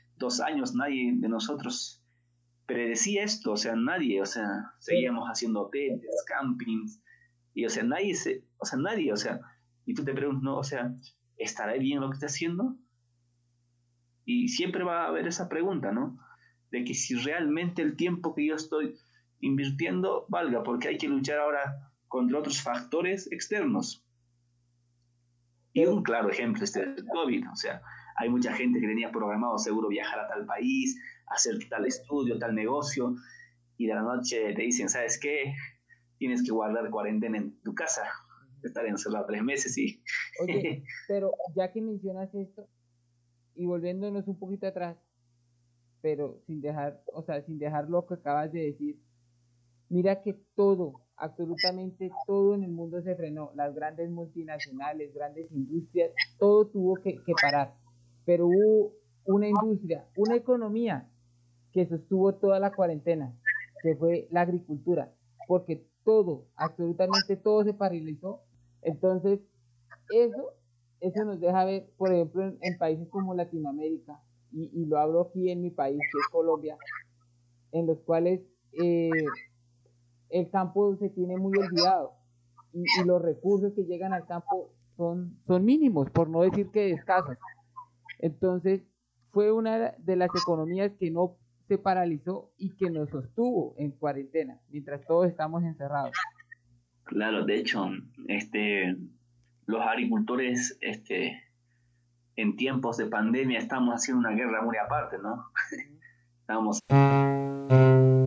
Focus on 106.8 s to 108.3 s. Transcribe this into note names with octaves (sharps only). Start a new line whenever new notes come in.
C#3
C3